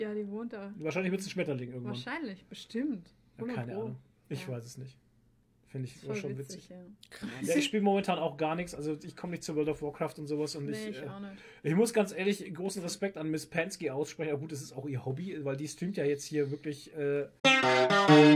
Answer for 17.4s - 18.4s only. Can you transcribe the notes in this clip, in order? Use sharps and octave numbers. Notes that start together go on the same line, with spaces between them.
C4
B2
G3
D3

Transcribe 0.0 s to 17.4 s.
Ja, die wohnt da. Wahrscheinlich wird es ein Schmetterling irgendwann. Wahrscheinlich, bestimmt. Ja, 100 keine Pro. Ahnung. Ich Ja. weiß es nicht. Finde ich Voll schon witzig, witzig. ja. Ja, ich spiele momentan auch gar nichts. Also ich komme nicht zu World of Warcraft und sowas. Und Nee, ich, ich äh, ich muss ganz ehrlich großen Respekt an Miss Pansky aussprechen. Aber gut, das ist auch ihr Hobby, weil die streamt ja jetzt hier wirklich äh,